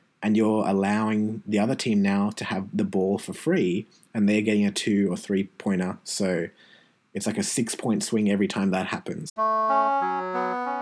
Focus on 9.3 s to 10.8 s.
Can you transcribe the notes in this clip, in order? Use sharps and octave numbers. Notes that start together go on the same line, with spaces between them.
A3
C#4
F#3
B3
C#4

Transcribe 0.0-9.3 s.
and you're allowing the other team now to have the ball for free, and they're getting a two or three pointer. So it's like a six point swing every time that happens.